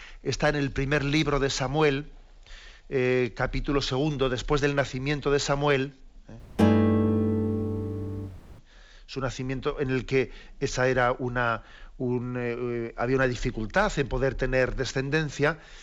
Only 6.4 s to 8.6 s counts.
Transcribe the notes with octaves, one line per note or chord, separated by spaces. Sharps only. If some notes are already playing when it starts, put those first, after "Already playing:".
G2 A3 D#4 E4 G#5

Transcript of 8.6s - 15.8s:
su nacimiento en el que esa era una, había una dificultad en poder tener descendencia,